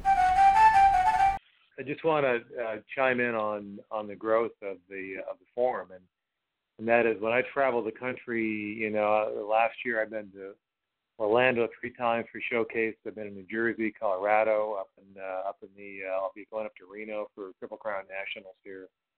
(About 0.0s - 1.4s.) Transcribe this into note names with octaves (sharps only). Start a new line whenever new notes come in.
G5
F#5
G5
A5
G5
F#5
A5
F#5
G5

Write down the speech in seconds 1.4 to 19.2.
I just want to uh, chime in on on the growth of the of the forum, and and that is when I travel the country. You know, last year I've been to Orlando three times for showcase. I've been in New Jersey, Colorado, up in uh, up in the. Uh, I'll be going up to Reno for Triple Crown Nationals here